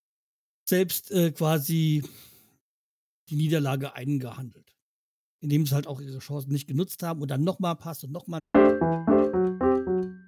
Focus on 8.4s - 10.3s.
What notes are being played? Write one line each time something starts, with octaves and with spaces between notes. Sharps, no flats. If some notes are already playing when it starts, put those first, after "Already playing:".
A3 D4 G4 C5
E3
A3 D4 G4 C5
F#3
C4 G4
F#3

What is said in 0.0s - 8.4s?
selbst äh, quasi die Niederlage eingehandelt. Indem sie halt auch ihre Chancen nicht genutzt haben und dann nochmal Pass und nochmal